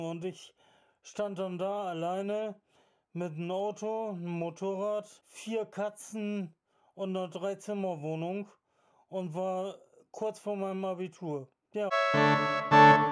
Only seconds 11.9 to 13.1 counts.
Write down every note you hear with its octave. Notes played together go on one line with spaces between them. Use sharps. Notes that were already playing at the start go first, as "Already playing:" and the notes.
Already playing: C#5 E5
D3 A3 D4
D3 A3 D4 A4 C#5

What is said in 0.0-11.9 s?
und ich stand dann da alleine mit einem Auto, einem Motorrad, vier Katzen und einer Dreizimmerwohnung und war kurz vor meinem Abitur. Ja,